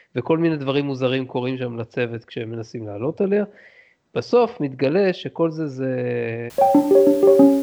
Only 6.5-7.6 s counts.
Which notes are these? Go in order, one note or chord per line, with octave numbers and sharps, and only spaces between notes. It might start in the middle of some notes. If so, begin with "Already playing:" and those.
C#5 G5
D4
G4 C#5
D4
G4 C#5
C#4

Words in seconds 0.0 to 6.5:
וכל מיני דברים מוזרים קורים שם לצוות כשהם מנסים לעלות עליה. בסוף מתגלה שכל זה זה